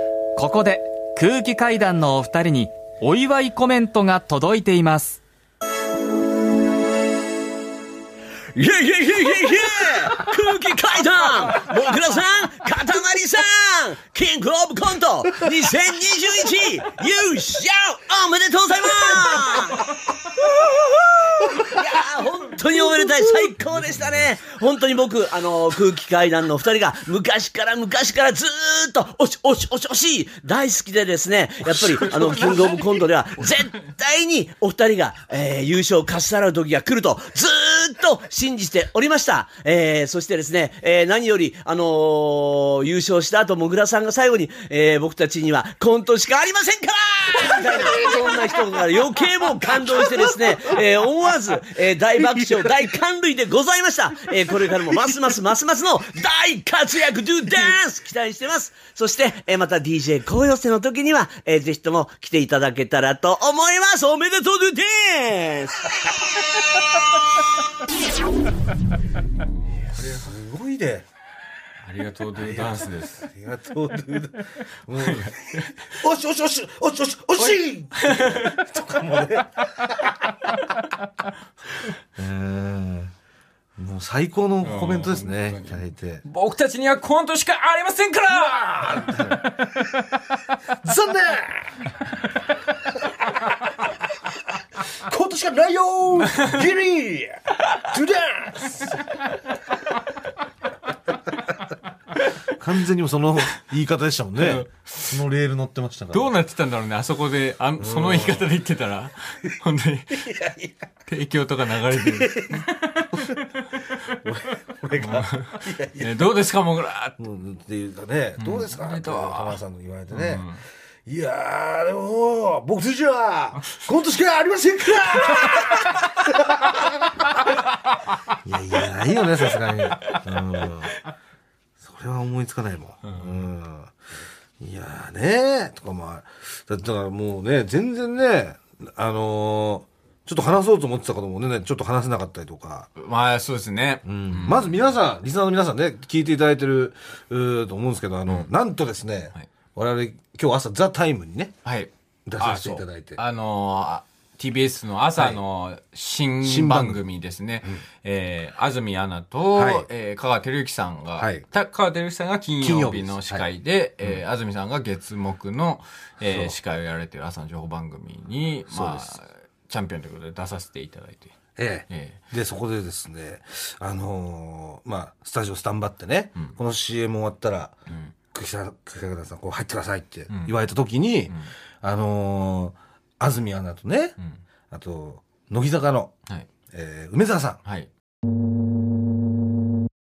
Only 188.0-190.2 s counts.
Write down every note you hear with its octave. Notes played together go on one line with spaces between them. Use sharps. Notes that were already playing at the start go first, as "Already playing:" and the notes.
G#2 A#3